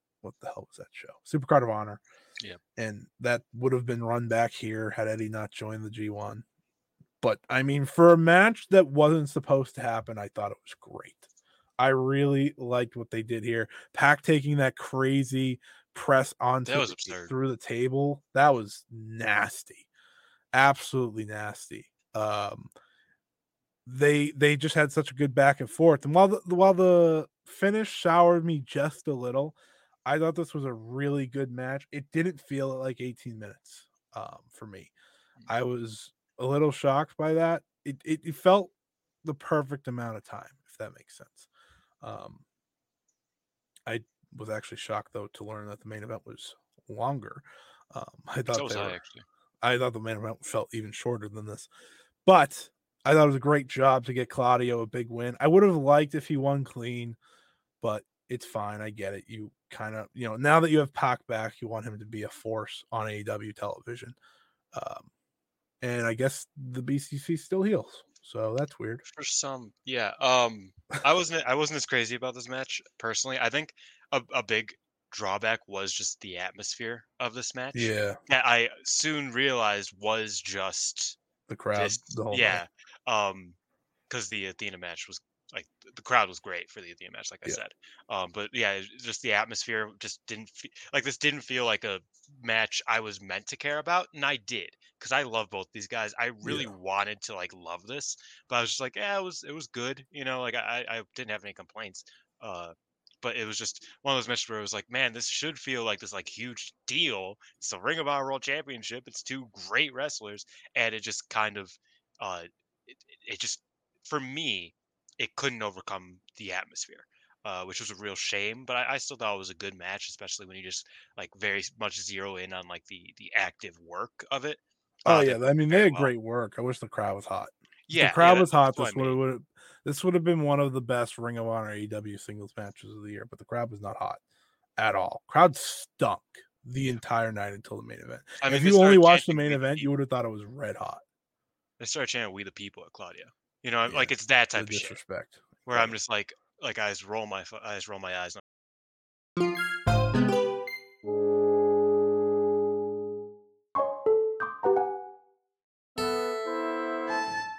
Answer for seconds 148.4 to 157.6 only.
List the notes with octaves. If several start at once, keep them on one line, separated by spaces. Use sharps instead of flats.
F3 F4
F6 G#6 C7
G1 A2 C5 F5 D#7
C3 G#3 B3
G4 B4
C7
G#2 D4 G#4
C#5 D#5 G#5 C6 C#6
A4
C6 D6 D#6 G6
G4 B4 F#5 A#5
F#5 G#5
B3 A4 E5
B3 E4 C5
A5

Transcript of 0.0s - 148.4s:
what the hell was that show? Supercard of Honor. Yeah. And that would have been run back here had Eddie not joined the G1. But I mean, for a match that wasn't supposed to happen, I thought it was great. I really liked what they did here. Pac taking that crazy press onto That was the- through the table. That was nasty. Absolutely nasty. Um they they just had such a good back and forth. And while the while the finish soured me just a little, I thought this was a really good match. It didn't feel like 18 minutes um, for me. I was a little shocked by that. It, it it felt the perfect amount of time, if that makes sense. Um, I was actually shocked though to learn that the main event was longer. Um, I thought so was they I were- actually. I thought the main event felt even shorter than this, but I thought it was a great job to get Claudio a big win. I would have liked if he won clean, but it's fine. I get it. You kind of, you know, now that you have Pac back, you want him to be a force on AEW television. Um, and I guess the BCC still heals, so that's weird. For some, yeah. Um, I wasn't I wasn't as crazy about this match personally. I think a, a big drawback was just the atmosphere of this match. Yeah, That I soon realized was just the crowd, this, the whole yeah. Um, because the Athena match was like the crowd was great for the Athena match, like I Yeah. said. Um, but yeah, just the atmosphere just didn't feel like this didn't feel like a match I was meant to care about, and I did because I love both these guys. I really Yeah. wanted to like love this, but I was just like, yeah, it was it was good, you know. Like I I didn't have any complaints. Uh, but it was just one of those matches where it was like, man, this should feel like this like huge deal. It's the Ring of Honor World Championship. It's two great wrestlers, and it just kind of, uh, it, it just for me, it couldn't overcome the atmosphere, uh, which was a real shame. But I, I still thought it was a good match, especially when you just like very much zero in on like the the active work of it. Oh Uh, yeah, I mean they had well. great work. I wish the crowd was hot. Yeah, the crowd yeah, was hot. I This would mean. would this would have been one of the best Ring of Honor AEW singles matches of the year, but the crowd was not hot at all. Crowd stunk the entire night until the main event. I if mean, they you only watched the main "We the event, you would have thought it was red hot. They started chanting "We the People" at Claudio. You know, Yeah, like it's that The type of shit. disrespect. where I'm just like, like I just roll my, I just roll my eyes, and